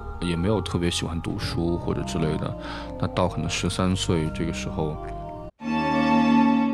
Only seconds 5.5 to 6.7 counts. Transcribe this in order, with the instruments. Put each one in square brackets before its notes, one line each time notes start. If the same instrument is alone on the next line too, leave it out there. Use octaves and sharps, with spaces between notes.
[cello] D#2 A#3 [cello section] C#4 [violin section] A5